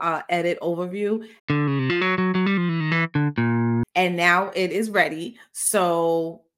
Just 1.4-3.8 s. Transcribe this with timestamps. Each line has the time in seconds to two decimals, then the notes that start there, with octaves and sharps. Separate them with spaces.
1.50 D3
1.67 C#3
1.79 C3
1.90 F3
2.01 F#3
2.18 F#3
2.35 F#3
2.46 G3
2.57 F3
2.69 E3
2.80 D#3
2.92 E3
3.15 D3
3.38 A#2